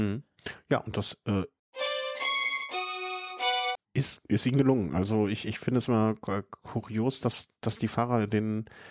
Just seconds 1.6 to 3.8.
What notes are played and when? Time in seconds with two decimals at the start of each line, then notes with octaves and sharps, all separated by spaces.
1.75 C5 D5
2.17 C#6 C7
2.72 F#4 D#6
3.39 B4 F#5 D6 F#6